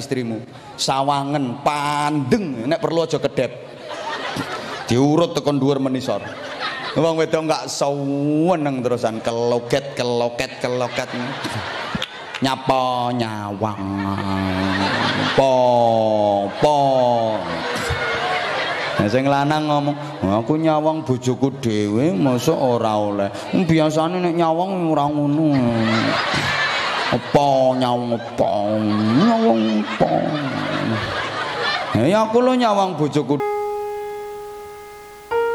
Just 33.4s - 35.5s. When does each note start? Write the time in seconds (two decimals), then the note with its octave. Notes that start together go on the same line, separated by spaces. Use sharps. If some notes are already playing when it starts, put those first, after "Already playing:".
Already playing: G#4
35.31 A#4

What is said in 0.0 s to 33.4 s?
istrimu. Sawangen, pandeng, nek perlu aja kedep. Diurut tekan dhuwur menisor. Wong wedok enggak seneng terusan keloket keloket keloket. Nyapa nyawang. Po po. Nah, sing lanang ngomong, aku nyawang bojoku dhewe, mosok ora oleh. Biasane nek nyawang ora ngono. Apa nyawang apa? Nyawang apa? Ya aku lo nyawang bojoku